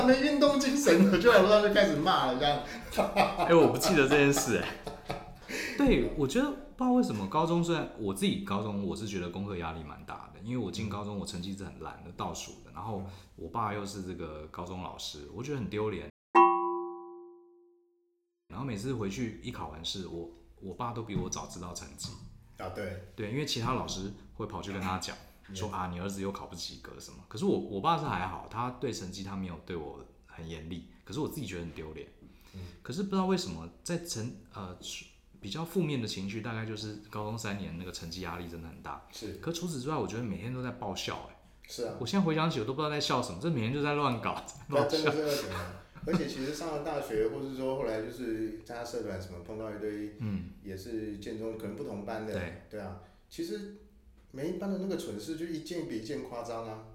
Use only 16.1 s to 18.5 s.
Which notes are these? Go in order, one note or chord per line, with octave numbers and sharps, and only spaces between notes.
F4 G5 B5 C#6 D6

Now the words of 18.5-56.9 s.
然后每次回去一考完试，我我爸都比我早知道成绩啊，对对，因为其他老师会跑去跟他讲说啊，你儿子又考不及格什么。可是我我爸是还好，他对成绩他没有对我很严厉，可是我自己觉得很丢脸。可是不知道为什么在成呃。比较负面的情绪，大概就是高中三年那个成绩压力真的很大。是，可除此之外，我觉得每天都在爆笑、欸。哎，是啊。我现在回想起，我都不知道在笑什么，这每天就在乱搞。那真的是这样。而且其实上了大学，或是说后来就是参加社团什么，碰到一堆，嗯，也是建中可能不同班的。对。对啊，其实每一班的那个蠢事就一件比一件夸张啊。